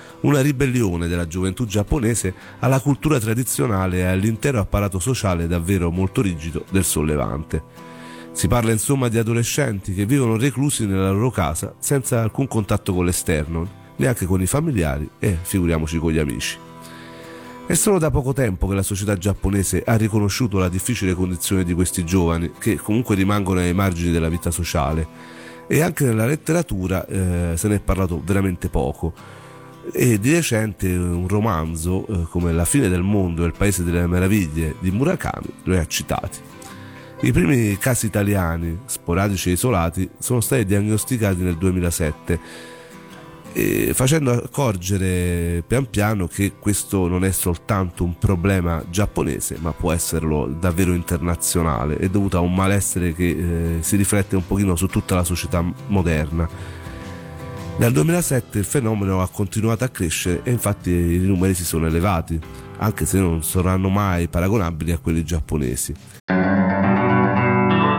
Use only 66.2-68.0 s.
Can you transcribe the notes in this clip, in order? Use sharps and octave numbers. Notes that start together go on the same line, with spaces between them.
F#2
G2
F#2
G2
G2 B2
G2 B2
G2 B2
G2
G2 B2
E3
D3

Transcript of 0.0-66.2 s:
una ribellione della gioventù giapponese alla cultura tradizionale e all'intero apparato sociale davvero molto rigido del sollevante. Si parla insomma di adolescenti che vivono reclusi nella loro casa senza alcun contatto con l'esterno, neanche con i familiari e figuriamoci con gli amici. È solo da poco tempo che la società giapponese ha riconosciuto la difficile condizione di questi giovani, che comunque rimangono ai margini della vita sociale, e anche nella letteratura eh, se ne è parlato veramente poco. E di recente un romanzo eh, come La fine del mondo e il paese delle meraviglie di Murakami lo ha citati. I primi casi italiani, sporadici e isolati, sono stati diagnosticati nel 2007 eh, facendo accorgere pian piano che questo non è soltanto un problema giapponese, ma può esserlo davvero internazionale, è dovuto a un malessere che eh, si riflette un pochino su tutta la società moderna. Dal 2007 il fenomeno ha continuato a crescere e infatti i numeri si sono elevati, anche se non saranno mai paragonabili a quelli giapponesi.